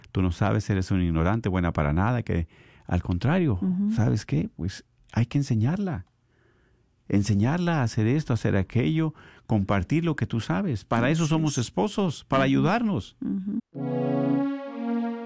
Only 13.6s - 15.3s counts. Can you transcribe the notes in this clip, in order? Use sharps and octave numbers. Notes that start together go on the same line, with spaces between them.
C#3 E3 B3 C#4
A#3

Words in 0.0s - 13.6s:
Tú no sabes, eres un ignorante, buena para nada, que al contrario, ¿sabes qué? Pues hay que enseñarla enseñarla a hacer esto, a hacer aquello, compartir lo que tú sabes. Para eso somos esposos, para ayudarnos,